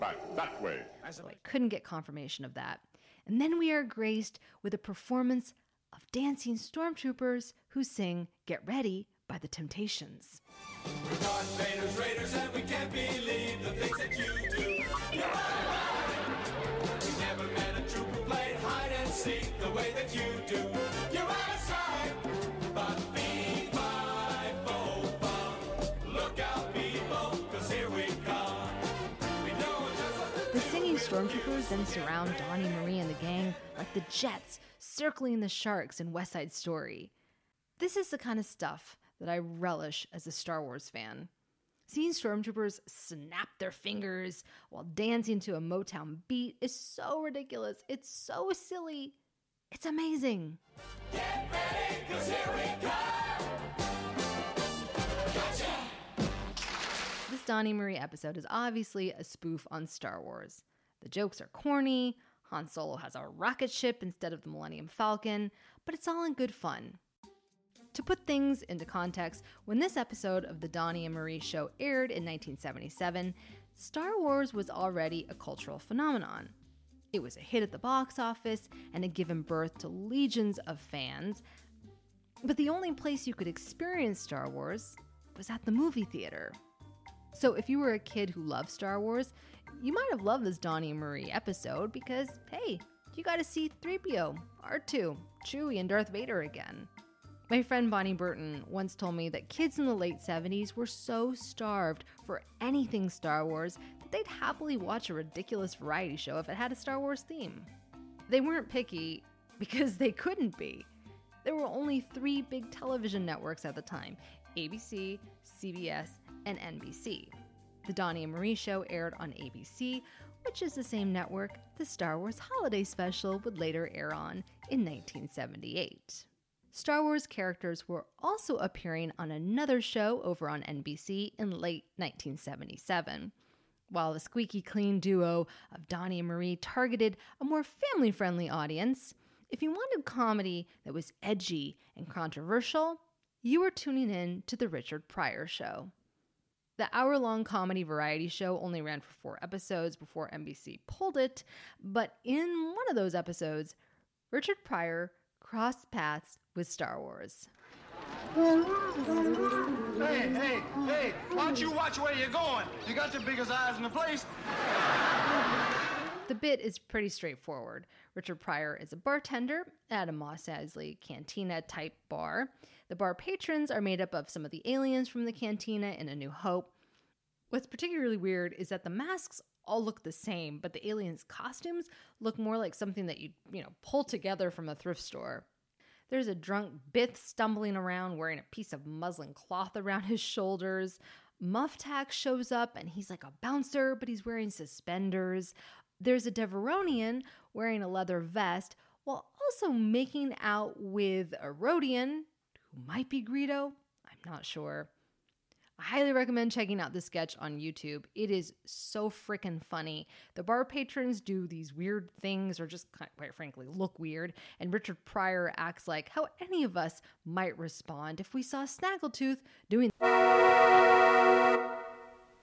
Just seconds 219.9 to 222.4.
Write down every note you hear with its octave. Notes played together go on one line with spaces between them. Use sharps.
B3 F#4 A#4 E5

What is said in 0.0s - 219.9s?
back that way. So I couldn't get confirmation of that. And then we are graced with a performance of dancing stormtroopers who sing Get Ready by the Temptations. We're Darth Vader's Raiders, and we can't believe the things that you do. We never met a troop who played hide and seek the way that you do. You're out of sight, but be foe. Look out, people, 'cause here we come. We know just what The singing stormtroopers then surround Donnie, Marie, and the gang like the jets circling the sharks in West Side Story. This is the kind of stuff that I relish as a Star Wars fan. Seeing stormtroopers snap their fingers while dancing to a Motown beat is so ridiculous. It's so silly. It's amazing. Get ready, 'cause here we. Gotcha. This Donnie Marie episode is obviously a spoof on Star Wars. The jokes are corny, Han Solo has a rocket ship instead of the Millennium Falcon, but it's all in good fun. To put things into context, when this episode of The Donnie and Marie Show aired in 1977, Star Wars was already a cultural phenomenon. It was a hit at the box office and had given birth to legions of fans. But the only place you could experience Star Wars was at the movie theater. So if you were a kid who loved Star Wars, you might have loved this Donnie and Marie episode because, hey, you got to see 3PO, R2, Chewie, and Darth Vader again. My friend Bonnie Burton once told me that kids in the late 70s were so starved for anything Star Wars that they'd happily watch a ridiculous variety show if it had a Star Wars theme. They weren't picky because they couldn't be. There were only three big television networks at the time ABC, CBS, and NBC. The Donnie and Marie show aired on ABC, which is the same network the Star Wars Holiday Special would later air on in 1978. Star Wars characters were also appearing on another show over on NBC in late 1977. While the squeaky clean duo of Donnie and Marie targeted a more family friendly audience, if you wanted comedy that was edgy and controversial, you were tuning in to The Richard Pryor Show. The hour long comedy variety show only ran for four episodes before NBC pulled it, but in one of those episodes, Richard Pryor crossed paths with Star Wars. Hey, hey, hey, why don't you watch where you're going? You got the biggest eyes in the place. The bit is pretty straightforward. Richard Pryor is a bartender at a Mos Eisley cantina type bar. The bar patrons are made up of some of the aliens from the cantina in A New Hope. What's particularly weird is that the masks all look the same, but the aliens' costumes look more like something that you, you know, pull together from a thrift store. There's a drunk Bith stumbling around wearing a piece of muslin cloth around his shoulders. Muftak shows up and he's like a bouncer, but he's wearing suspenders. There's a Devaronian wearing a leather vest while also making out with a Rodian, who might be Greedo. I'm not sure. I highly recommend checking out this sketch on YouTube. It is so freaking funny. The bar patrons do these weird things, or just quite frankly look weird, and Richard Pryor acts like how any of us might respond if we saw Snaggletooth doing